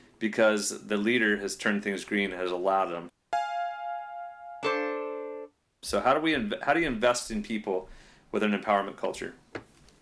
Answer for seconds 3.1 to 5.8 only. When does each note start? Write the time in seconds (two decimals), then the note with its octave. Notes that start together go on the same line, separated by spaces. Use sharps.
3.33 F5 G#5
4.63 D4 A4 C5